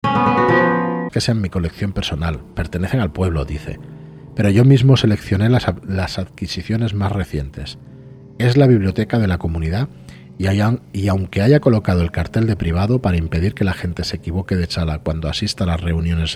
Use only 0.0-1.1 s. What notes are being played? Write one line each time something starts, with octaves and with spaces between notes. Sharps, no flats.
C#4
B3
B3
F#4
F3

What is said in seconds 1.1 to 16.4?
que sean mi colección personal, pertenecen al pueblo, dice, pero yo mismo seleccioné las, adquisiciones más recientes. Es la biblioteca de la comunidad y, y, aunque haya colocado el cartel de privado para impedir que la gente se equivoque de sala cuando asista a las reuniones